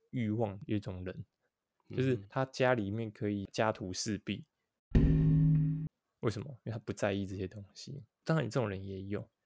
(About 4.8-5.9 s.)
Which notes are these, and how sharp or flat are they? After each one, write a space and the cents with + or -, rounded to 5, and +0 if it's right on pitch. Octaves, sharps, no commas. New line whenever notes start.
D#3 +0 C#4 -30